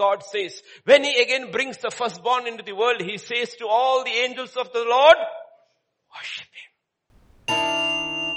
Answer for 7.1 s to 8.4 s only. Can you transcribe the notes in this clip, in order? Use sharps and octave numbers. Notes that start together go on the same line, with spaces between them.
D#3 D4 E4 F7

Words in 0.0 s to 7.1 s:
God says. When he again brings the firstborn into the world, he says to all the angels of the Lord, worship him.